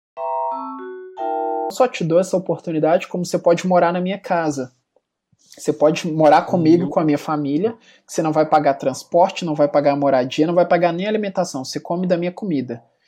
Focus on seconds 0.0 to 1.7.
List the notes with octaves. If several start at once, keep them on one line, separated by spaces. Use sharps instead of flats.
B4 E5 G5 A#5 C6 C#6
C4 A5 C#6 E6
F#4
D#4 F4 A#4 E5 G5 A5